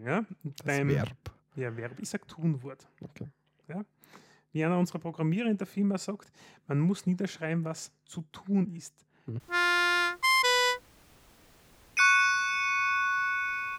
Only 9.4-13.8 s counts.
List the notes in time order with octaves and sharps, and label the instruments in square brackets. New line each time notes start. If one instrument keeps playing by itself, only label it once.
[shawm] F4
C6
B4
[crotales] C#6 F#6 C#7 D#7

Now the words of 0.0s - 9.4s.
Ja? Und Das beim, Verb. Ja, Verb ist ein Tunwort. Okay. Ja? Wie einer unserer Programmierer in der Firma sagt, man muss niederschreiben, was zu tun ist. Mhm.